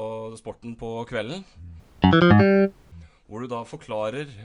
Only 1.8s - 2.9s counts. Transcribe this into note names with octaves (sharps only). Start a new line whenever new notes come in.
F#2
E3
F3
G#2
G3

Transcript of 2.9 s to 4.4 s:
Hvor du da forklarer